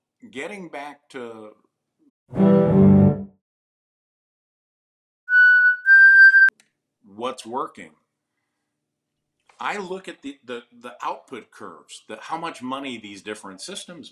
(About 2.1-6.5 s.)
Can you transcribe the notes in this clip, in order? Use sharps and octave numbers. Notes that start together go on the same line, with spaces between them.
B2 E3 G3
D2 G2 G3
F#6
G6